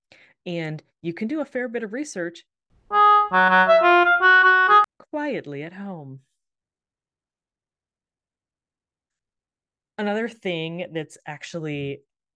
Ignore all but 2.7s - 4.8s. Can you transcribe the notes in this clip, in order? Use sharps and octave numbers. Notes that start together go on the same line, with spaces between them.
G#4
F#3
F#3
E5
F4
F5
F#4
F#4
G#4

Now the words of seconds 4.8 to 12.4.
quietly at home. Another thing that's actually